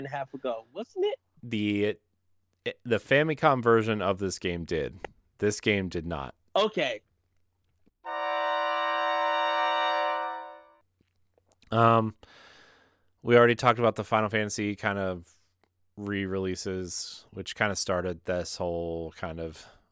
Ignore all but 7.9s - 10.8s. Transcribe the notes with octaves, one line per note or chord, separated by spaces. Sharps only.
E4 C5 D5 F#5 A#5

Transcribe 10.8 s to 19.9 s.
Um, we already talked about the Final Fantasy kind of re-releases, which kind of started this whole kind of